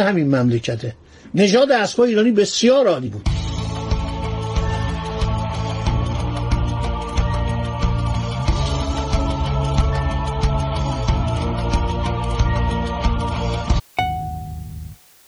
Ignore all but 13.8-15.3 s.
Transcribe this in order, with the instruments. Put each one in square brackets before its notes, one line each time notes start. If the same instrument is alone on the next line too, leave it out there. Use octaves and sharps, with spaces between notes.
[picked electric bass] D1 G1 D#2 [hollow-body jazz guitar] F#5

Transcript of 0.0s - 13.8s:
همین مملکته. نژاد اسبای ایرانی بسیار عالی بود.